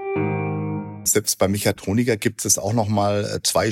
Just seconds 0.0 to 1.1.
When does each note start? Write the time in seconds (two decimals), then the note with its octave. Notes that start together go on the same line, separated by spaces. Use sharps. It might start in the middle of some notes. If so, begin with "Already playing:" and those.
Already playing: G4
0.16 G#2 D#3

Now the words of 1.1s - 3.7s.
selbst bei Mechatroniker gibt es auch noch mal äh, zwei